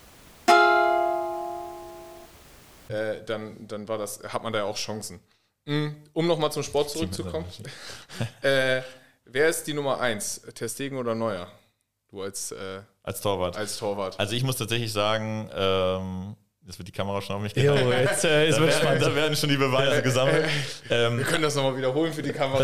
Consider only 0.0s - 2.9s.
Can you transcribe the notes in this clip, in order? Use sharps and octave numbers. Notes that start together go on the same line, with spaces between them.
F4 G#4 E5 F5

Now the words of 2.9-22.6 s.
äh, dann, dann war das, hat man da ja auch Chancen. Mm, Um nochmal zum Sport zurückzukommen. äh, wer ist die Nummer eins? Testegen oder Neuer? Du als, äh, Als Torwart. als Torwart. Also ich muss tatsächlich sagen, ähm, jetzt wird die Kamera schon auf mich Jo, gehalten. jetzt äh, Da es werden, spannend. da werden schon die Beweise gesammelt. Ähm, Wir können das nochmal wiederholen für die Kamera.